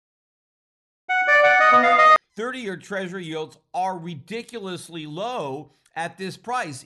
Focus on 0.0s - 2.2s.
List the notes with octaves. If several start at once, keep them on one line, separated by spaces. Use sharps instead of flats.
F#5
D5
F#5
D#5
B3
F5
D#5